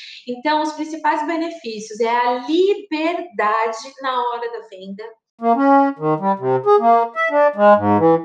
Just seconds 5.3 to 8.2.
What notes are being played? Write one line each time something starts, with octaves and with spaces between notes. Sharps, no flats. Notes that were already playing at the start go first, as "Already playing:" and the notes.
A#3
C#4
D#3
G3
C3
G#4
A#3
E5
D4
G#3
G#2
E3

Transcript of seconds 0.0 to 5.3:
Então, os principais benefícios é a liberdade na hora da venda,